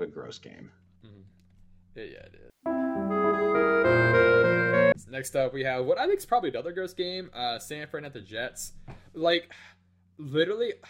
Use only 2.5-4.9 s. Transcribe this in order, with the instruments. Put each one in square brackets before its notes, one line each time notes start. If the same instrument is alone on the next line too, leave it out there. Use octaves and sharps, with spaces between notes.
[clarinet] C4 [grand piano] E4
[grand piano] G3
[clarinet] G#4
[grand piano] E4
[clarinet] G#4
[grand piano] E4 [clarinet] A#4
[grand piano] A#2 [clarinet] C5
[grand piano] A#2 [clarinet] A#4
[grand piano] F3 [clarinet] C5
[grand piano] A#3 [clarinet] C#5